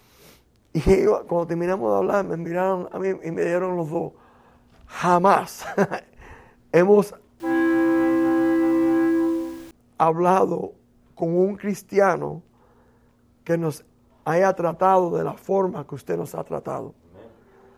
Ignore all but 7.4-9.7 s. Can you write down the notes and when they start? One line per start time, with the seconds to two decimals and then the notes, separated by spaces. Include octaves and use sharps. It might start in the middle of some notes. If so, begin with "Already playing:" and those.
7.42 C4 E4